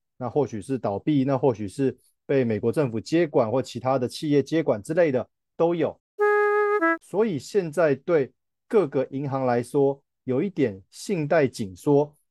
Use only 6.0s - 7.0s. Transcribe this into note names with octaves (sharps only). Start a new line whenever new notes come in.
G#4
E4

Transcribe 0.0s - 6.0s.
那或许是倒闭，那或许是被美国政府接管或其他的企业接管之类的都有。